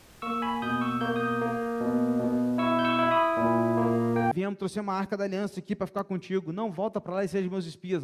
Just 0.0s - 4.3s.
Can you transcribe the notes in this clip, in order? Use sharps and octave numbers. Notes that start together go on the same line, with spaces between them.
A#3 C#6 E6
G#5 B5
B2 D#6 G6
C#6 E6
A#3 G6
D#6 G6
A#3
B2
B2
E4 C#6 E6
G6
C#6 E6
E4
B5 D#6
A#2
A#3
A#3 G5